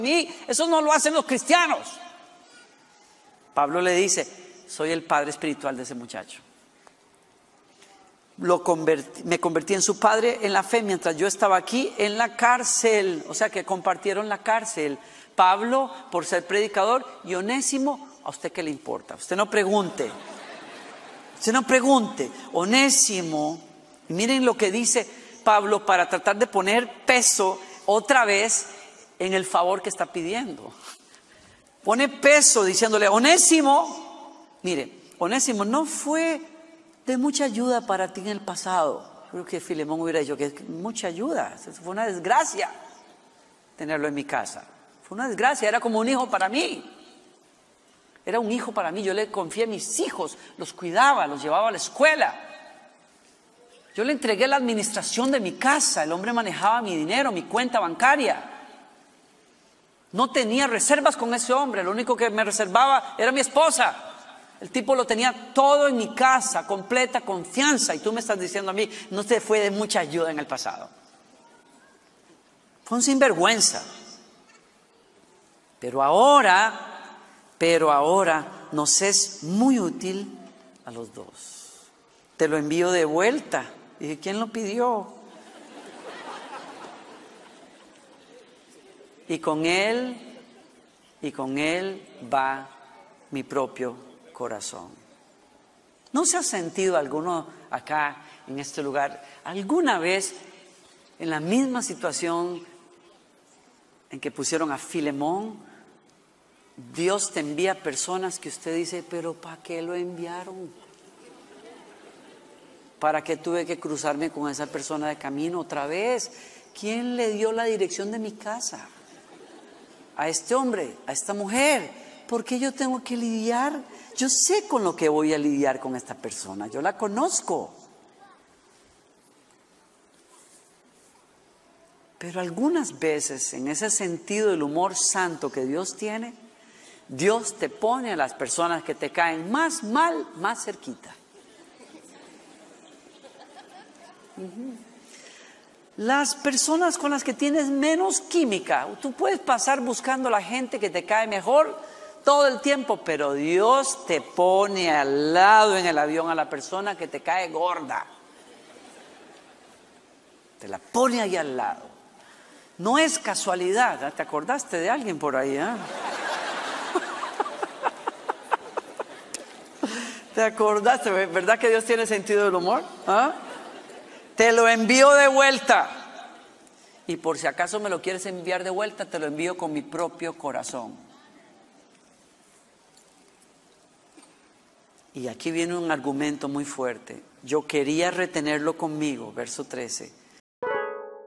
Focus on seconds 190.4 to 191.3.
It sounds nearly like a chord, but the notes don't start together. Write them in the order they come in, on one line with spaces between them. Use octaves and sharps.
B4 A4 C#5 G#4